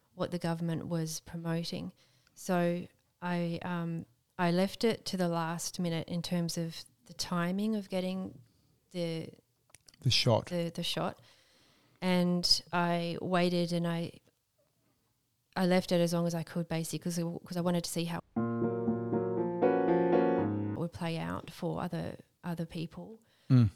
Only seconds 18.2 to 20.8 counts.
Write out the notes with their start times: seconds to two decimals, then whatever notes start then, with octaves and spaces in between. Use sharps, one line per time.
18.36 A#2
18.61 F#3 A#3
18.87 A#2
19.12 F#3 A#3
19.37 F3
19.62 A#3 C#4 F#4 B4
19.88 F3
20.12 A#3 C#4 F#4 B4
20.38 G#2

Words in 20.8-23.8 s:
it would play out for other other people, mm.